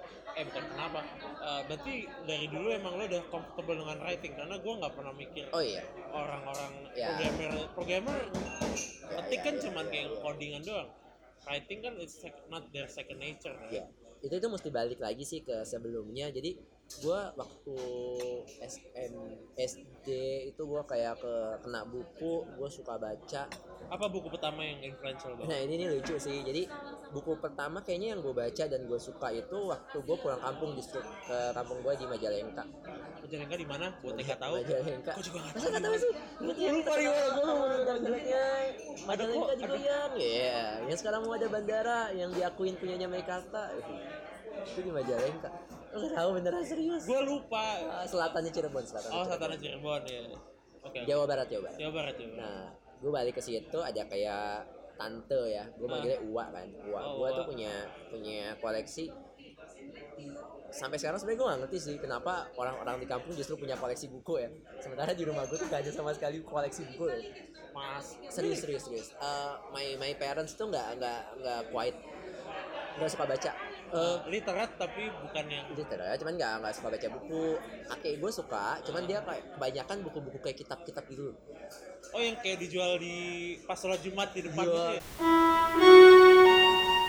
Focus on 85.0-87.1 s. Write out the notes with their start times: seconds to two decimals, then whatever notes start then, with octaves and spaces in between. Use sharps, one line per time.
85.20 E4
85.78 F#4 C#6
86.46 A#5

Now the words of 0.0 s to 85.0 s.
Eh bukan kenapa? Eh, berarti dari dulu emang lo udah comfortable dengan writing karena gue nggak pernah mikir Oh iya. orang-orang Ya. programmer programmer ketik ya, kan ya, cuman ya, kayak ya. codingan doang. Writing kan it's not their second nature. Kan? Ya, itu itu mesti balik lagi sih ke sebelumnya. Jadi gua waktu SM SD itu gua kayak ke kena buku, gua suka baca. Apa buku pertama yang influential Nah banget? ini nih lucu sih. Jadi buku pertama kayaknya yang gue baca dan gue suka itu waktu gue pulang kampung justru ke kampung gue di Majalengka. Majalengka di mana? Buat yang nggak tahu. Majalengka. Gue juga nggak Masa tahu. nggak tahu sih? Ya? Lupa di mana? Gue mau Majalengka kok, di ada- Goyang. Iya. Yang sekarang mau ada bandara yang diakuin punyanya Meikarta. Itu di Majalengka. Tahu beneran serius? Gue lupa. Ah, Selatannya Cirebon, selatan. Oh, Satana Cirebon ya. Oke. Jawa Barat, Jawa Barat. Jawa Barat Jawa Barat. Nah, gue balik ke situ ada kayak tante ya, gue manggilnya Uwa kan. Uwa, Oh, gue Uwa. tuh punya punya koleksi. Sampai sekarang sebenarnya gue gak ngerti sih kenapa orang-orang di kampung justru punya koleksi buku ya. Sementara di rumah gue tuh gak ada sama sekali koleksi buku. Ya. Mas. Serius, serius, serius. Eh, my my parents tuh nggak nggak nggak quite nggak suka baca. Eh, literat tapi bukan yang ya, cuman nggak nggak suka baca buku. Kakek gue suka, cuman dia kayak kebanyakan buku-buku kayak kitab-kitab gitu. Oh yang kayak dijual di pas sholat Jumat di depan Iya, gitu ya?